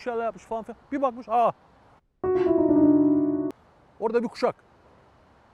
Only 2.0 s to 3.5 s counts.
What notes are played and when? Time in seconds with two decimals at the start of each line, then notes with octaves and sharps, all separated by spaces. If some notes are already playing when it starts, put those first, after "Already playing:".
2.24 F#4
2.35 F4
2.46 E4
2.58 D#4
2.69 D4
2.76 D#4
2.83 D4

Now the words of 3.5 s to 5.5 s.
orada bir kuşak.